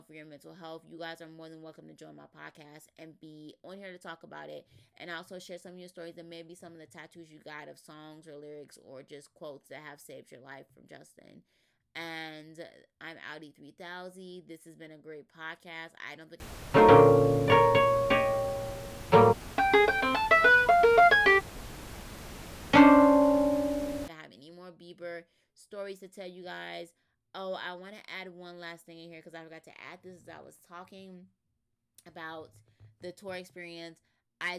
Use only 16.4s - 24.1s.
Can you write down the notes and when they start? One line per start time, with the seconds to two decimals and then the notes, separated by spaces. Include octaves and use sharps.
16.74 F#3 A3 D#4 F4 A#4 C5
16.88 A#2 D3 A#3 C#4 G5
17.48 A#4 C#5 D5
17.75 C#5
18.10 G4 C#5 D#5
19.12 A2 F#3 G3 A#3
19.58 G5
19.73 G#4
19.88 G5
20.02 C4
20.15 A5
20.31 E5
20.44 B4
20.69 F5
20.83 A#4
20.98 F5
21.11 G#5
21.26 G4
22.73 C#4 D4 C5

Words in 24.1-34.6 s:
I have any more Bieber stories to tell you guys. Oh, I want to add one last thing in here because I forgot to add this as I was talking about the tour experience. I